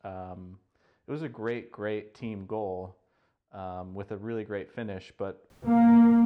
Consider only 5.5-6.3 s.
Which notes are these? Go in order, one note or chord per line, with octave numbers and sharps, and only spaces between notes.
A#3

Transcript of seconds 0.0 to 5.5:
Um, it was a great, great team goal um, with a really great finish. But